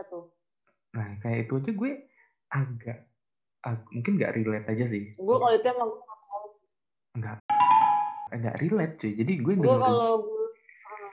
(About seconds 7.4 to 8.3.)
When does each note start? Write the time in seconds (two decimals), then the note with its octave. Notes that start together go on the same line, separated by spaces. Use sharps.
7.50 G#5
7.60 B5
7.71 A5
7.81 G#5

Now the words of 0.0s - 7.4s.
tuh. nah kayak itu aja gue agak, ag- mungkin nggak relate aja sih. Gue kalau itu emang gue nggak